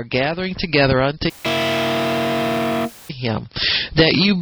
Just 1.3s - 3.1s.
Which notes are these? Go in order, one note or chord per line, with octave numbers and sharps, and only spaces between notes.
A#3 E4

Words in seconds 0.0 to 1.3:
gathering together unto